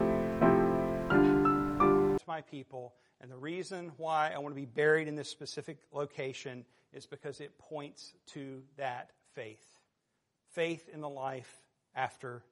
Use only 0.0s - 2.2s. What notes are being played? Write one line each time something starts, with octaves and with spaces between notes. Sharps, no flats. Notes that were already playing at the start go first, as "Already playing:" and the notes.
Already playing: C3 F3 A3 C4 E4
C3 F3 A3 C4 E4
D3 G3 D4 F4 F6
E6
D3 G3 D4 F4 D6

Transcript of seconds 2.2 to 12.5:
to my people. And the reason why I want to be buried in this specific location is because it points to that faith. Faith in the life after